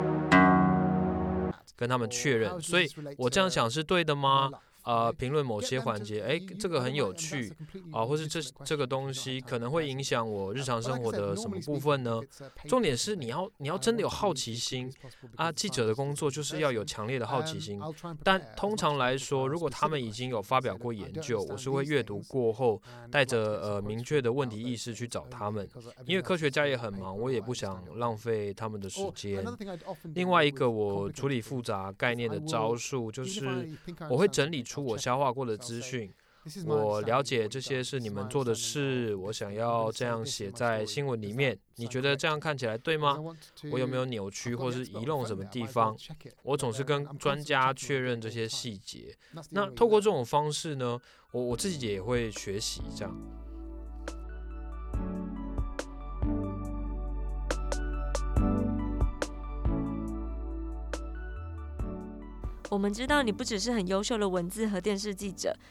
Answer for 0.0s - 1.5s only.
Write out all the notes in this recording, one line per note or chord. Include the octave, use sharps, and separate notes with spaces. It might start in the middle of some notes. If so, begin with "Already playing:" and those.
Already playing: D#2 D#3 F#3
F#2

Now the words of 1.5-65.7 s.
跟他们确认。所以我这样想。是对的吗？呃，评论某些环节，哎，这个很有趣啊，或是这这个东西可能会影响我日常生活的什么部分呢？重点是你要你要真的有好奇心啊！记者的工作就是要有强烈的好奇心。但通常来说，如果他们已经有发表过研究，我是会阅读过后，带着呃明确的问题意识去找他们，因为科学家也很忙，我也不想浪费他们的时间。另外一个我处理复杂概念的招数，就是我会整理。出我消化过的资讯，我了解这些是你们做的事，我想要这样写在新闻里面。你觉得这样看起来对吗？我有没有扭曲或是遗漏什么地方？我总是跟专家确认这些细节。那透过这种方式呢，我我自己也会学习这样。我们知道你不只是很优秀的文字和电视记者，